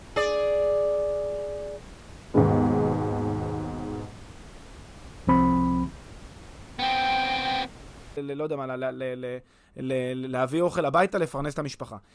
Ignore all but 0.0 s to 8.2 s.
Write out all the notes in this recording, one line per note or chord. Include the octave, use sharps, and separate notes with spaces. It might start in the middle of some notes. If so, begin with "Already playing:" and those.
G#4 D5
D#2 G#2 B2 D#3 G#3 B3
C2 F3 C4 B5
B3 C4 G5